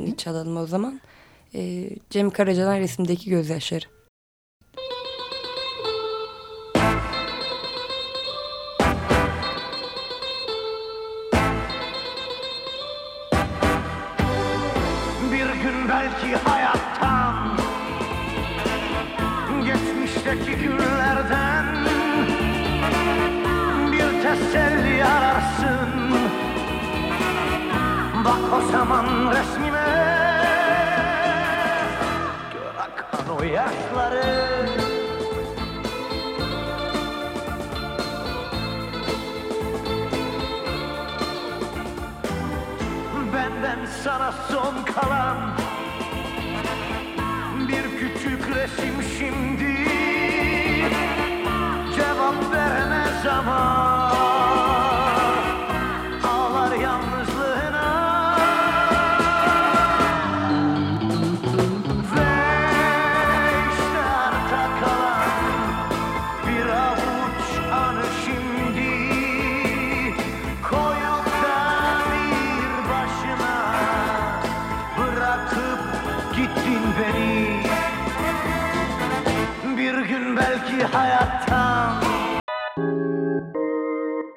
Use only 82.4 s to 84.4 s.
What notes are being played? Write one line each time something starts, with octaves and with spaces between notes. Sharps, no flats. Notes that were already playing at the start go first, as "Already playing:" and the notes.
D#5 F#5 A5 B5
E3 C#4 G4 G#4
D#4 A#4 C5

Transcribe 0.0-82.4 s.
hı. çalalım o zaman. E, Cem Karaca'dan resimdeki gözyaşları. belki hayattan Geçmişteki günlerden Bir teselli ararsın. Bak o zaman resmime Gör akan o yaşları. Benden sana son kalan küçük resim şimdi Cevap veremez ama